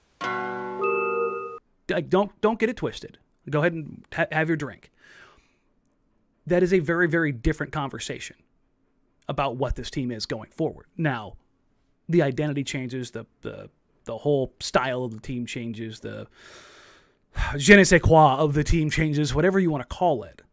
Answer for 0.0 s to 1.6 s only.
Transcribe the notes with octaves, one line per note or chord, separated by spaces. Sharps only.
G2 B2
G4 A#4 D#6 E7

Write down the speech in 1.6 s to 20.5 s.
Like don't don't get it twisted. Go ahead and ha- have your drink. That is a very very different conversation about what this team is going forward. Now, the identity changes, the the the whole style of the team changes, the je ne sais quoi of the team changes, whatever you want to call it.